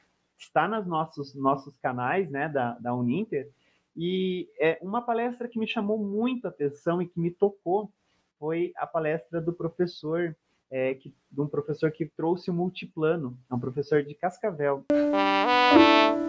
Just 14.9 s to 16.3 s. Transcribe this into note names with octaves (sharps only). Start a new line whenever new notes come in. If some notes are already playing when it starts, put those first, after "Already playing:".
Already playing: D4
G3
B3
D4
A3 E4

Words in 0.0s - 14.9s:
Está nos nossos, nossos canais né, da, da Uninter, e é uma palestra que me chamou muito a atenção e que me tocou foi a palestra do professor é, que, de um professor que trouxe o multiplano, é um professor de Cascavel.